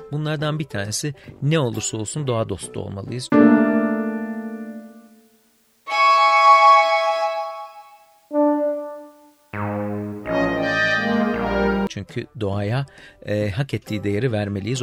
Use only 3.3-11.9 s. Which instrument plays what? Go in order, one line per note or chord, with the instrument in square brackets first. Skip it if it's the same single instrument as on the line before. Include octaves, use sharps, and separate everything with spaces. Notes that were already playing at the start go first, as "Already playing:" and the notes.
[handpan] A3 A#3 A4 [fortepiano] D4
[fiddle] E5 G#5 [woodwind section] C#6
[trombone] D4
[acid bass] G#2
[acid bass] A1 [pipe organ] F3 C#4 D#5
[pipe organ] D5 D#5 G5
G#3 A#3
[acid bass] A#1 [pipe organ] G3 A#4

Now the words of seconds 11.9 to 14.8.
Çünkü doğaya e, hak ettiği değeri vermeliyiz.